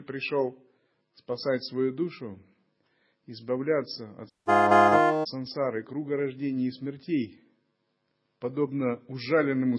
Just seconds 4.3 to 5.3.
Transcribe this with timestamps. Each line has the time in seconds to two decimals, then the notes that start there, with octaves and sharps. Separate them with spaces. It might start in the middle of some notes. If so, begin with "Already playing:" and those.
4.48 G#2 F4 G#4
4.70 F4 G#4
4.91 D#3 F4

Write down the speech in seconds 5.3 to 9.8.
сансары, круга рождений и смертей, подобно ужаленному